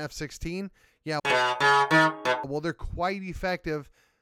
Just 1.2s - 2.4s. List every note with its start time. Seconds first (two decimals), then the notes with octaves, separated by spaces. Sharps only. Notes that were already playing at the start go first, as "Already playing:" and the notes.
1.25 C#3
1.30 B2
1.60 C#3
1.91 D#3
2.25 B2